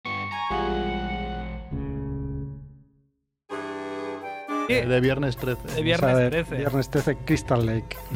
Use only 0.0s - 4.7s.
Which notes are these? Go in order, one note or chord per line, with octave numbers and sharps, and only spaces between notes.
G2 B3 C#6
G#5 A#5
A#1 E3 G3 G#3 F4 G#4 F#5
D#1 C#2 C#3 A3
G2 E3 G#4
D5 G5
G#3 D4 D#5 D6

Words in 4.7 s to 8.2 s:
De, de viernes 13. De viernes esa de 13. Viernes 13 Crystal Lake.